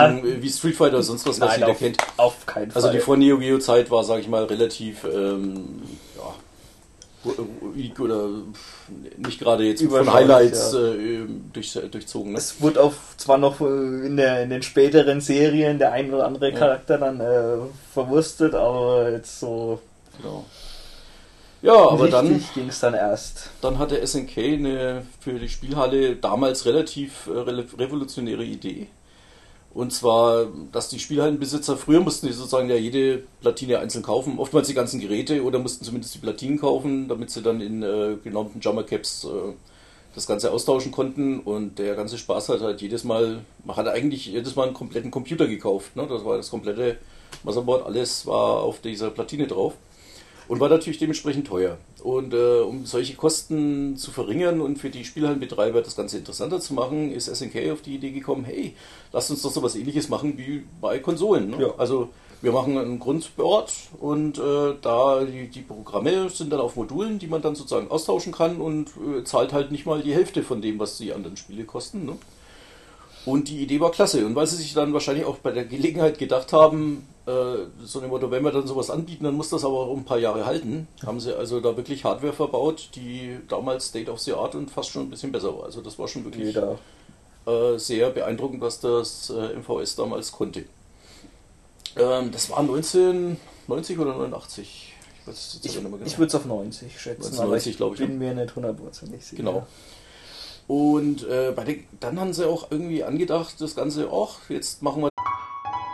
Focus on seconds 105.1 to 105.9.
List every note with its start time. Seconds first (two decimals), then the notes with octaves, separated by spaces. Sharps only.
105.18 B5
105.26 C#6
105.65 G#5
105.73 B5